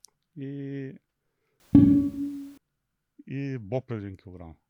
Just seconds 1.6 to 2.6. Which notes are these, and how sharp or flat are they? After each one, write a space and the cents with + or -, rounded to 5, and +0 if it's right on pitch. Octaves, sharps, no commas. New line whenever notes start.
C#4 +30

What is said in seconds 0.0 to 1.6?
и,